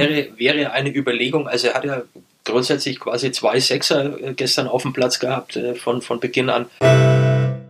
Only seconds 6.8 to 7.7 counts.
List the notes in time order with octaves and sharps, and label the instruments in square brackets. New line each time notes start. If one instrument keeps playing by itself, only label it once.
[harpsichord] G2 C3 A3 E4 B4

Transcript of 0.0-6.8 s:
wäre, wäre eine Überlegung. Also er hat ja grundsätzlich quasi zwei Sechser äh, gestern auf dem Platz gehabt äh, von, von Beginn an